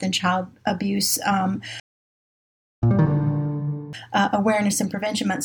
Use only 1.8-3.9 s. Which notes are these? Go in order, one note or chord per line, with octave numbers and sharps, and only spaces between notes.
A#2
G3
D#3
D3